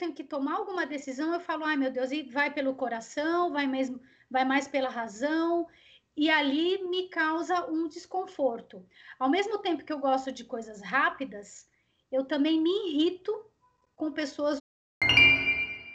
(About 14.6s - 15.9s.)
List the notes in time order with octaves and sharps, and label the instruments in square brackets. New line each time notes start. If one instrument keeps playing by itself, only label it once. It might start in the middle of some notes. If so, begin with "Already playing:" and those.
[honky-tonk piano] C7
F7
D7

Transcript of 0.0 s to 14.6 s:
tenho que tomar alguma decisão, eu falo, ai meu Deus, e vai pelo coração, vai mesmo, vai mais pela razão, e ali me causa um desconforto. Ao mesmo tempo que eu gosto de coisas rápidas, eu também me irrito com pessoas